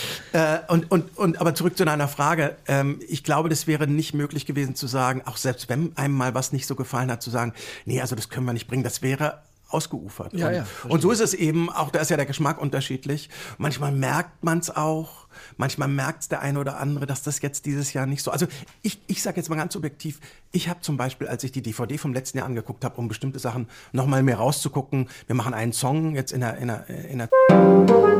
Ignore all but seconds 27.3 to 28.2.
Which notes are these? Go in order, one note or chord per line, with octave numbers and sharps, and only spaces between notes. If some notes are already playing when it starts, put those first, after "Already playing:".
C5
F#2 E3 F3 G3
G2 A#3
G#4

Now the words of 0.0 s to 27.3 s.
äh, und, und, und aber zurück zu deiner Frage. Ähm, ich glaube, das wäre nicht möglich gewesen zu sagen, auch selbst wenn einem mal was nicht so gefallen hat, zu sagen, nee, also das können wir nicht bringen. Das wäre ausgeufert. Ja, und, ja, und so ist es eben, auch da ist ja der Geschmack unterschiedlich. Manchmal merkt man es auch, manchmal merkt es der eine oder andere, dass das jetzt dieses Jahr nicht so. Also ich, ich sage jetzt mal ganz subjektiv, ich habe zum Beispiel, als ich die DVD vom letzten Jahr angeguckt habe, um bestimmte Sachen nochmal mehr rauszugucken, wir machen einen Song jetzt in der, in der, in der